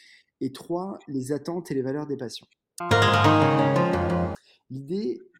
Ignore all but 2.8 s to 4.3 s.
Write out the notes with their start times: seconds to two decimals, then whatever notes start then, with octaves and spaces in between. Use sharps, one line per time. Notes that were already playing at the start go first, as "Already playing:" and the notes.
Already playing: F3
2.91 G#2 A#3
3.02 G#3
3.08 G#2
3.13 F3
3.24 D#3 D#4
3.42 C#3
3.59 C#4
3.76 F3
3.93 F2
4.10 F2